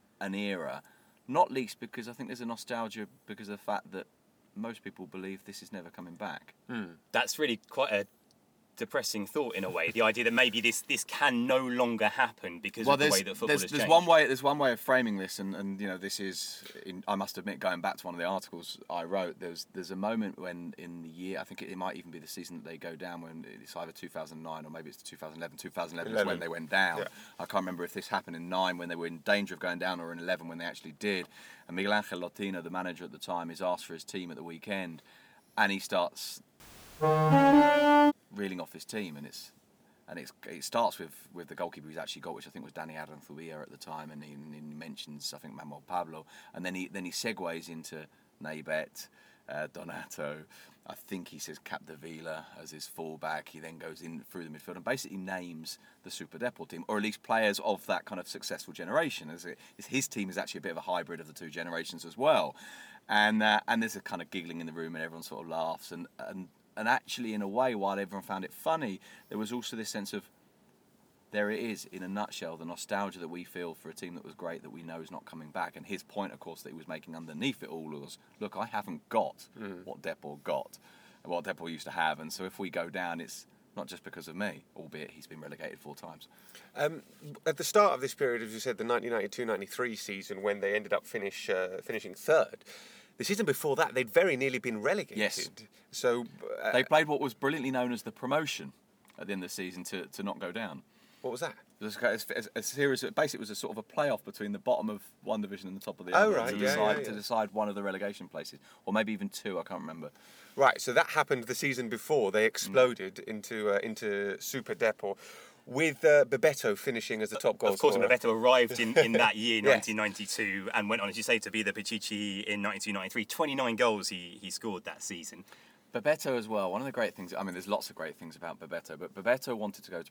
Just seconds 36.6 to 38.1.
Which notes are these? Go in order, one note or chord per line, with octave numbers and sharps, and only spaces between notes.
D#3
C#4
D4